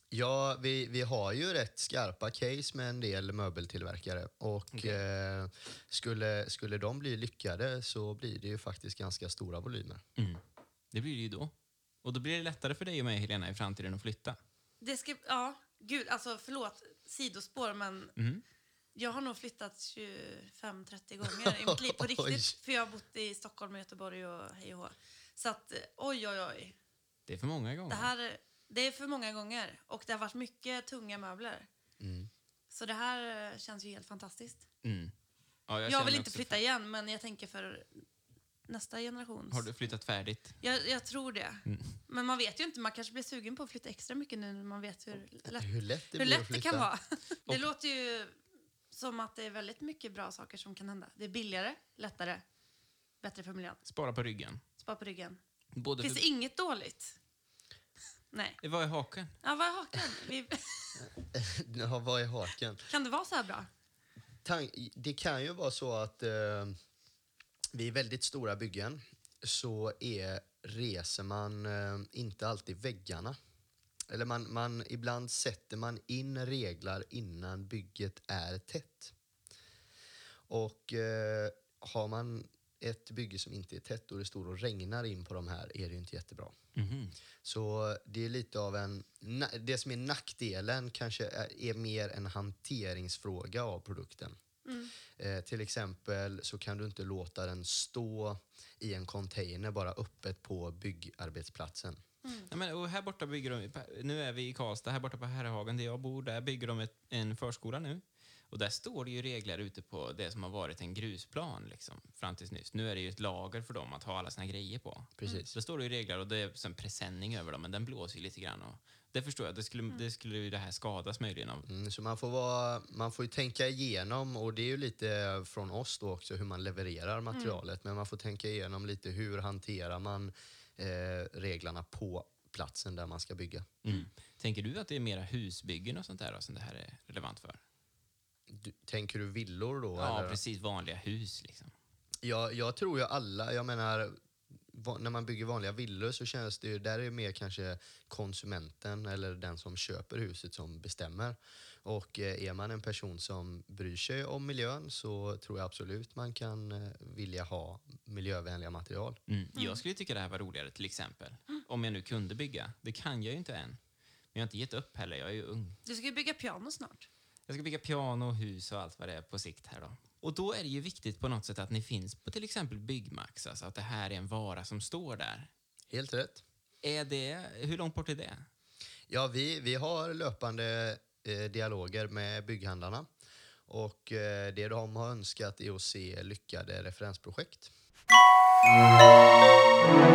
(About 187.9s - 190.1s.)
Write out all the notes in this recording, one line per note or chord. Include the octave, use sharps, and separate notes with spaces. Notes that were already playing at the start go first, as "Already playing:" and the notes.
F#5 B5 C#6 B6
A#2 C6 E6 C#7 D#7
D5 D#5 A#5 B5 C#6
C5
D3 E3 B3